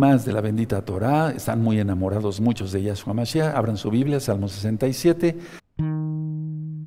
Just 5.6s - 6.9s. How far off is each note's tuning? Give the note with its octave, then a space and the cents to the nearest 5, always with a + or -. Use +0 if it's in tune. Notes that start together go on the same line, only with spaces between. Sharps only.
D#3 +0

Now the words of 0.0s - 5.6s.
más de la bendita Torah. Están muy enamorados muchos de Yahshua Mashiach. Abran su Biblia, Salmo 67.